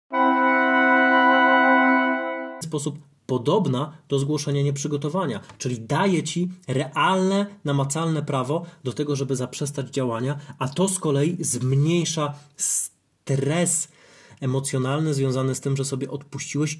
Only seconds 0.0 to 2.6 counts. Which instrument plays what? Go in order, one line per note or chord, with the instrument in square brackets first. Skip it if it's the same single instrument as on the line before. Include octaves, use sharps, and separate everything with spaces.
[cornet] C4 [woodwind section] E4 F#5 B5